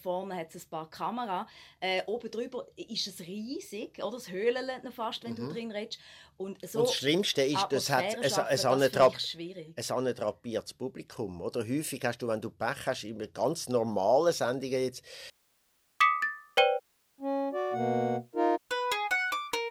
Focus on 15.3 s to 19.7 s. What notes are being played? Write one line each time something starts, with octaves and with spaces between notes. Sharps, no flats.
D6 D#6 B6 C#7 E7
A6
B4 C5 D5 G5 D#7 G7
C#4
F#4 D5
B2 A#3 F#5
D#4 F4 A#4
B4
G#4
F#5
D6
A#4